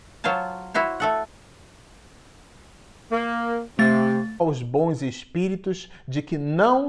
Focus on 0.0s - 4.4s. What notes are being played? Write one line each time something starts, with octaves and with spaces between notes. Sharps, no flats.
F#3 F4 C5 C#5 A5
E4 F#4 C5 C#5
A3 A4 F#5
A#3
C3 A3 A6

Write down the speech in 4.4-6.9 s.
aos bons espíritos de que não